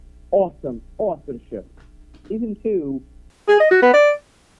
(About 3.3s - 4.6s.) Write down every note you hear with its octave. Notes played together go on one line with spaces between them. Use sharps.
G#4
D#5
F#4
B3
D5